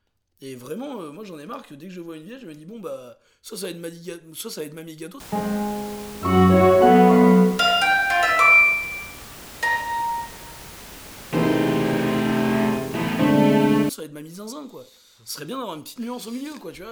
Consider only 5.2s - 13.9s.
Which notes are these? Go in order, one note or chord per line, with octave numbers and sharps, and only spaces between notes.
G#3 C4
F#2 F#4 C#6 E6
E4 F#4 C#5
F#3 B3 A4 F#5
B4 F5 C#6
F5
G5
F4
E5
D6
A#5
C3 E3 A3 A#3 D#4 G#4 B4 C5
E3 A3 B3
B2 D3 G#3 A3 C4 D4 C5